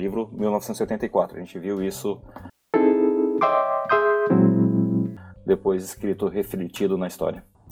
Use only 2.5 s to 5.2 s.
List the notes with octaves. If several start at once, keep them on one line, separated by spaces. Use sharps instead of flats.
C4 D#4 E4 G#4 A4
C#5 D#5 E5 G5 C6 D6
G#4 E5 C6 D#6 G6
A#2 F#3 G#3 C4 E4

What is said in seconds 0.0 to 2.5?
livro 1984. A gente viu isso